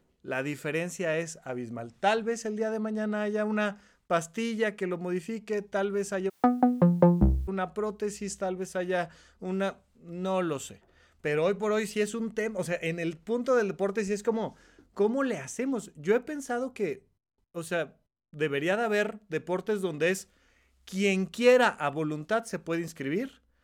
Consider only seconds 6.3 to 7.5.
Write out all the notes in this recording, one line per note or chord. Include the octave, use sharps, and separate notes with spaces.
B3
B3
F3
F3
C2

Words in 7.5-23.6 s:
una prótesis, tal vez haya una, no lo sé. Pero hoy por hoy sí es un tema, o sea, en el punto del deporte sí es como, ¿cómo le hacemos? Yo he pensado que, o sea, debería de haber deportes donde es quien quiera a voluntad se puede inscribir